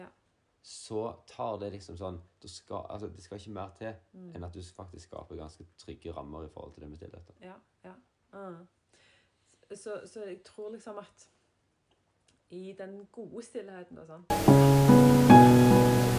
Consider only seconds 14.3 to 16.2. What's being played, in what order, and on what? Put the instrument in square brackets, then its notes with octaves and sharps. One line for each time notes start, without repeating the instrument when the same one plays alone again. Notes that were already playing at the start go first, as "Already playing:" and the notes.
Already playing: [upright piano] G#5
C#3
B3
B2 G#5
B3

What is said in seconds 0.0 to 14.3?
Ja. Så tar det liksom sånn skal, altså, Det skal ikke mer til Mm. enn at du faktisk skaper ganske trygge rammer i forhold til det med stillhet. Ja, ja. Mm. Så, så jeg tror liksom at i den gode stillheten, da, sant?